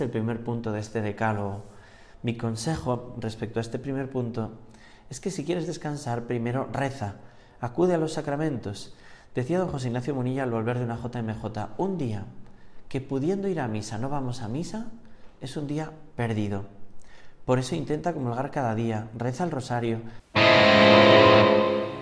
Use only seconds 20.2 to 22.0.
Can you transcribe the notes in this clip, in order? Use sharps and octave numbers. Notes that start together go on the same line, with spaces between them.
C#2 A2 G#3 E4 C5 D#5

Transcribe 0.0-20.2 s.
el primer punto de este decálogo. Mi consejo respecto a este primer punto es que si quieres descansar, primero reza, acude a los sacramentos. Decía don José Ignacio Munilla al volver de una JMJ, un día que pudiendo ir a misa no vamos a misa, es un día perdido. Por eso intenta comulgar cada día, reza el rosario,